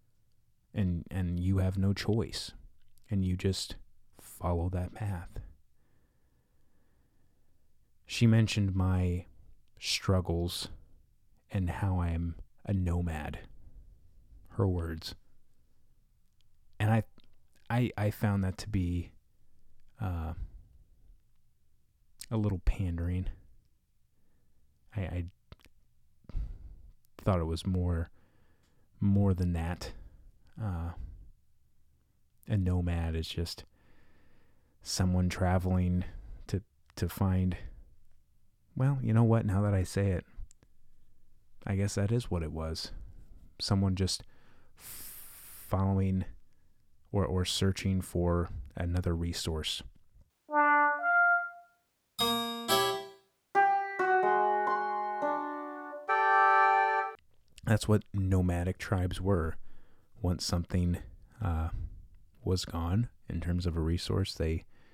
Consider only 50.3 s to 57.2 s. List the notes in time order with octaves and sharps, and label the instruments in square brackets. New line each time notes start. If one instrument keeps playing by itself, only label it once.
[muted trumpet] D4
F5
[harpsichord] A#3 D#6
E4 G4 C#5 E5
[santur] G4
F#4
G#3
C6
D4
[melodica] G4 A4 D5 G5